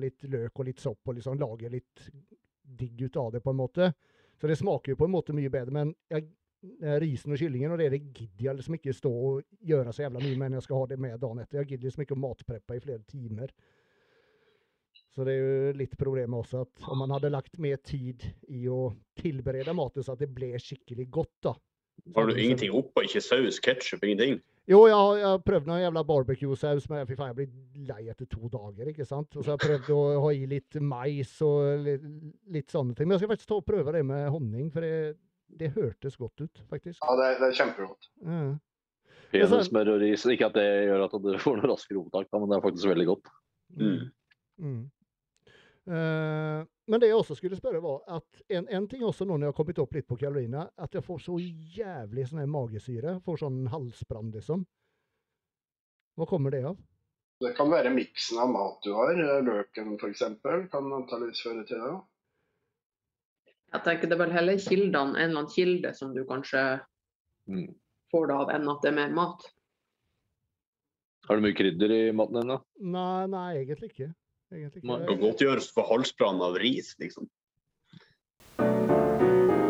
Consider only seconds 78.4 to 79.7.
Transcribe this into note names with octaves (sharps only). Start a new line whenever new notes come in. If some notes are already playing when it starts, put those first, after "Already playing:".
B2 F#3 A3 D4
D2 D3 F3 A3
B2 F#3 B3
C3 F3 A#3 D#4 G#4